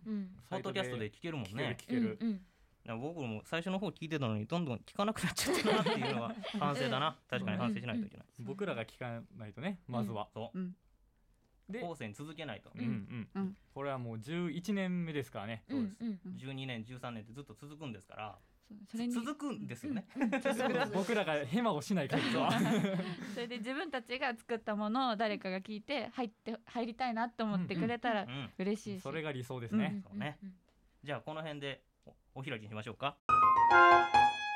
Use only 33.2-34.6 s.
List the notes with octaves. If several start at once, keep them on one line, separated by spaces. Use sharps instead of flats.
D#6
C6
A#5
F4 C5 F5 G#5
G#5
G#5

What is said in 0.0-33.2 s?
うんポッドキャストで聞けるもん聞けるね聞ける、うんうん僕も最初の方聞いてたのにどんどん聞かなくなっちゃったなっていうのは反省だな。確かに反省しないといけない。僕らが聞かないとねまずは、そう。うん。で、後世に続けないと。うんうん。うん。これはもう11年目ですからね、うんうんうん。12年13年ってずっと続くんですから。そうそれに続くんですよね。僕らがヘマをしない限りは。それで自分たちが作ったものを誰かが聞いて入って入りたいなと思ってくれたらうん嬉しいし、それが理想ですね、そうね。じゃあこの辺でおお開きにしましょうか。